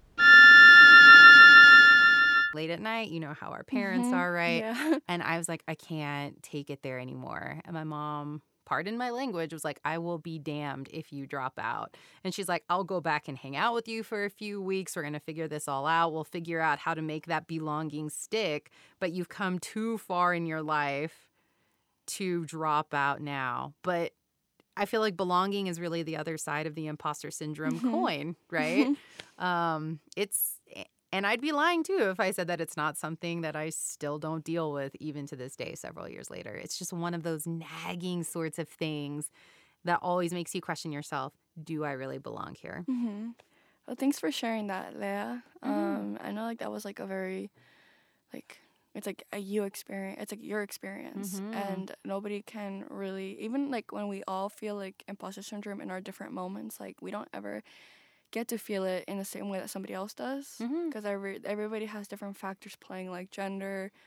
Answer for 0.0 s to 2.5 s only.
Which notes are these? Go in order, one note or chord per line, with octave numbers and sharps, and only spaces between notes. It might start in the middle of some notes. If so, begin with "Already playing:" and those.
F6 A6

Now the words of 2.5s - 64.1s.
late at night. You know how our parents mm-hmm. are, right?" Yeah. And I was like, "I can't take it there anymore." And my mom pardon my language, was like, I will be damned if you drop out. And she's like, I'll go back and hang out with you for a few weeks. We're going to figure this all out. We'll figure out how to make that belonging stick. But you've come too far in your life to drop out now. But I feel like belonging is really the other side of the imposter syndrome mm-hmm. coin, right? Mm-hmm. um, it's, and I'd be lying too if I said that it's not something that I still don't deal with even to this day, several years later. It's just one of those nagging sorts of things that always makes you question yourself do I really belong here? Mm-hmm. Well, thanks for sharing that, Lea. Mm-hmm. Um, I know like that was like a very, like, it's like a you experience it's like your experience mm-hmm. and nobody can really even like when we all feel like imposter syndrome in our different moments like we don't ever get to feel it in the same way that somebody else does because mm-hmm. every, everybody has different factors playing like gender